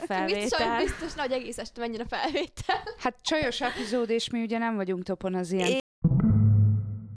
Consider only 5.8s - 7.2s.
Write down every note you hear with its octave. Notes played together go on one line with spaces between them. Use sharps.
E3
C3
F#3
A3
G#2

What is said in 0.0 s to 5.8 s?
Mit felvétel. biztos, hogy egész este mennyire felvétel. Hát csajos epizód, és mi ugye nem vagyunk topon az ilyen Igen,